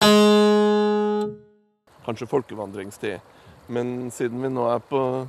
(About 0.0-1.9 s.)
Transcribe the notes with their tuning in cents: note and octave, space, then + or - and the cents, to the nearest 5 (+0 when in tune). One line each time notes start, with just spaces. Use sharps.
G#3 +15